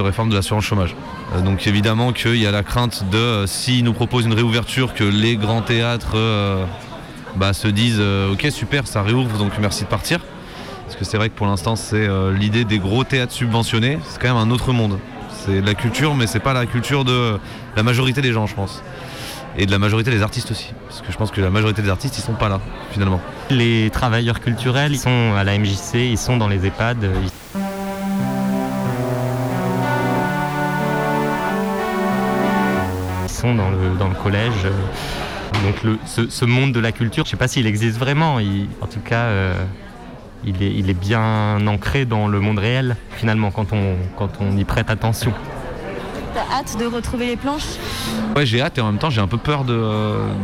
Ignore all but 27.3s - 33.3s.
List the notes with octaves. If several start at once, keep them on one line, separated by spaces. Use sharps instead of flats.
G3
G3
C3
C3
B2
B2
F#3
D4
D3
F#3
A3
A3
G3
F#4
C3
D4
F#2
F#3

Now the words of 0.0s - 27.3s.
réforme de l'assurance chômage. Euh, donc évidemment qu'il y a la crainte de, s'ils nous proposent une réouverture, que les grands théâtres bah, se disent ok super ça réouvre donc merci de partir. Parce que c'est vrai que pour l'instant c'est l'idée des gros théâtres subventionnés, c'est quand même un autre monde. C'est de la culture mais c'est pas la culture de la majorité des gens je pense. Et de la majorité des artistes aussi. Parce que je pense que la majorité des artistes ils sont pas là finalement. Les travailleurs culturels, ils sont à la MJC, ils sont dans les EHPAD, ils